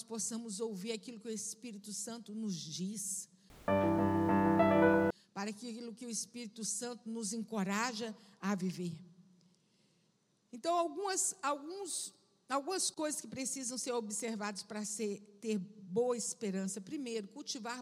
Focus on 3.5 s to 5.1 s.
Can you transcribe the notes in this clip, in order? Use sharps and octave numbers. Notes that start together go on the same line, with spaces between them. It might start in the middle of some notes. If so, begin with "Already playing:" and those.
G2 D5
E3
G2
E3
G2
E3
G2 E5
D5
E3
B4
B4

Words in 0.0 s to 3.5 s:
possamos ouvir aquilo que o Espírito Santo nos diz,